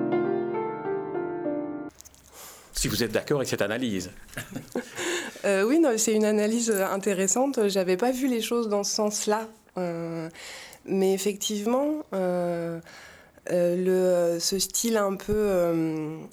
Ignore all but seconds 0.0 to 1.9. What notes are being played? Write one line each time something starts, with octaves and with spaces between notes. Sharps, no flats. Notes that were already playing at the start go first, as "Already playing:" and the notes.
Already playing: C3 D#3 A3 D4 F4
F4
G4
A4
G4
F4
D4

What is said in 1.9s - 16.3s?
Si vous êtes d'accord avec cette analyse. Euh, oui, c'est une analyse intéressante. J'avais pas vu les choses dans ce sens-là. Euh, mais effectivement, euh, le, ce style un peu,